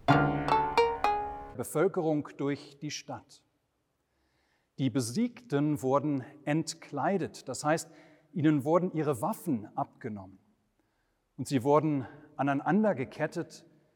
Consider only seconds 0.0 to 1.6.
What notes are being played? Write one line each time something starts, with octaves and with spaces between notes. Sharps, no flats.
C#2 D3 D#3 F4 F5 F6
F#3 A4
A#4
G#4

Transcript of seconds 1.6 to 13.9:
Bevölkerung durch die Stadt. Die Besiegten wurden entkleidet, das heißt, ihnen wurden ihre Waffen abgenommen und sie wurden aneinander gekettet,